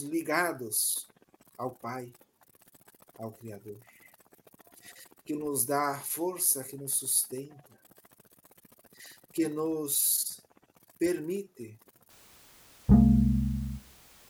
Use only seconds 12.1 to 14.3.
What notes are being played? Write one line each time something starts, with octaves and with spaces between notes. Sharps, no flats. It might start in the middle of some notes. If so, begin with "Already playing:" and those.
C2 G#3 A#3